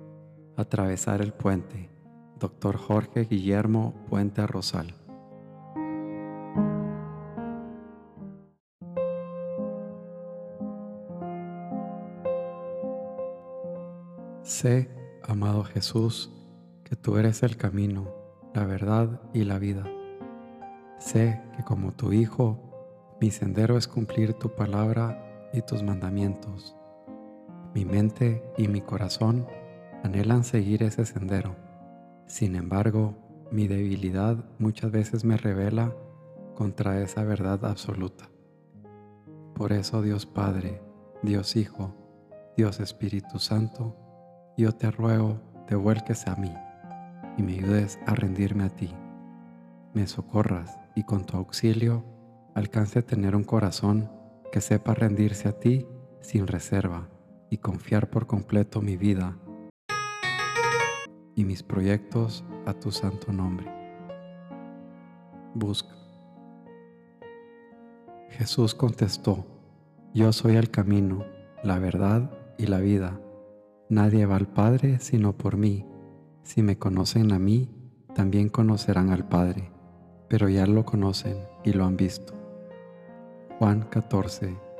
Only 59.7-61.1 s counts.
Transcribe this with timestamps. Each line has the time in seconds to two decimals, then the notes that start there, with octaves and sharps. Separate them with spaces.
59.90 G#4
60.23 F#4
60.39 G#4
60.56 A#4
60.63 G#4
60.72 A#4
60.80 C#5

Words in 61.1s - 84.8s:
y mis proyectos a tu santo nombre. Busca. Jesús contestó, Yo soy el camino, la verdad y la vida. Nadie va al Padre sino por mí. Si me conocen a mí, también conocerán al Padre, pero ya lo conocen y lo han visto. Juan 14,